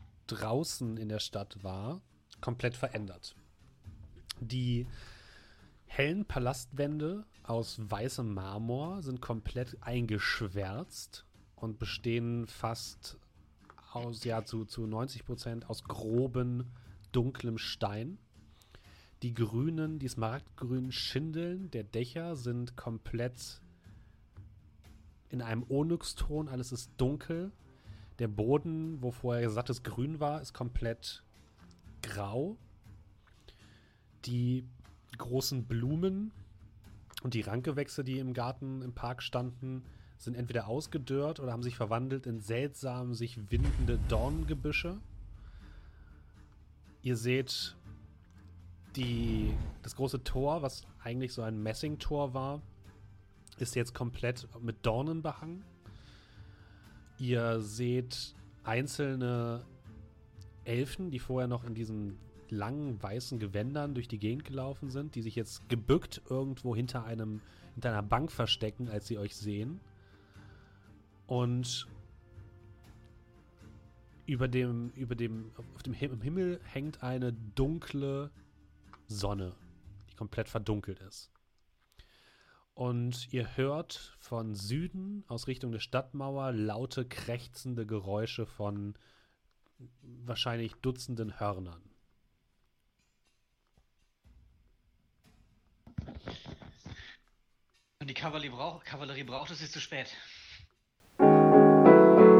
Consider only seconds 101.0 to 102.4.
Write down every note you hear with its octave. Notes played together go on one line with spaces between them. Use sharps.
D#3 G#3 C#4 F#4
D#3 G#3 C#4 F#4
F#3 A3 E4 B4
F#3 A3 E4 B4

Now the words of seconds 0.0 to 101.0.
draußen in der Stadt war, komplett verändert. Die hellen Palastwände aus weißem Marmor sind komplett eingeschwärzt und bestehen fast aus, ja, zu, zu 90 Prozent aus groben, dunklem Stein. Die grünen, die smaragdgrünen Schindeln der Dächer sind komplett in einem Onyxton. Alles ist dunkel. Der Boden, wo vorher sattes Grün war, ist komplett grau. Die großen Blumen und die Rankgewächse, die im Garten, im Park standen, sind entweder ausgedörrt oder haben sich verwandelt in seltsam sich windende Dornengebüsche. Ihr seht die, das große Tor, was eigentlich so ein Messingtor war, ist jetzt komplett mit Dornen behangen. Ihr seht einzelne Elfen, die vorher noch in diesen langen weißen Gewändern durch die Gegend gelaufen sind, die sich jetzt gebückt irgendwo hinter einem hinter einer Bank verstecken, als sie euch sehen. Und über dem über dem auf dem Him- im Himmel hängt eine dunkle Sonne, die komplett verdunkelt ist. Und ihr hört von Süden aus Richtung der Stadtmauer laute, krächzende Geräusche von wahrscheinlich Dutzenden Hörnern. Und die Kavallerie braucht, Kavallerie braucht es, ist zu spät.